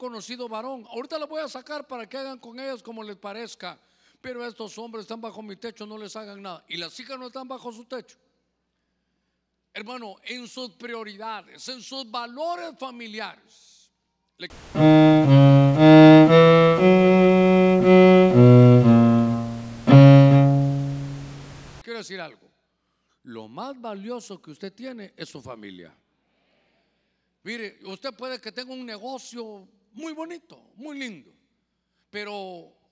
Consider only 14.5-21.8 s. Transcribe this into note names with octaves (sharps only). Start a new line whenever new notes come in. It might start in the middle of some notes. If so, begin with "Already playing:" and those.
D#3
C#3
D#3
E3
F#3
F#3
B2
A#2
C#3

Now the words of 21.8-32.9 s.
quiero decir algo. Lo más valioso que usted tiene es su familia. Mire, usted puede que tenga un negocio muy bonito, muy lindo, pero